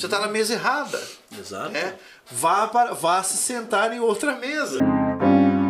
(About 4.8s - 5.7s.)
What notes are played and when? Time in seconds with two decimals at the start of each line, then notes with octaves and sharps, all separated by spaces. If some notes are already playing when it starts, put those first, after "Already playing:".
Already playing: F2 C#3 G#3 C4 D#4
5.20 G2 G3 C4 C#4 F4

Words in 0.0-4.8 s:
Você está na mesa errada. Exato. Né? Vá, para, vá se sentar em outra mesa.